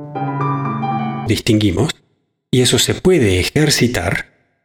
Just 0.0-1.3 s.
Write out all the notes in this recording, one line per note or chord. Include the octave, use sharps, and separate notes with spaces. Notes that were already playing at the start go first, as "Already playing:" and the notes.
Already playing: D3
C#3 G5
B5
C#3 D6
A2 D6
G5
A2
F#5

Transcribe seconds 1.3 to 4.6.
distinguimos, y eso se puede ejercitar.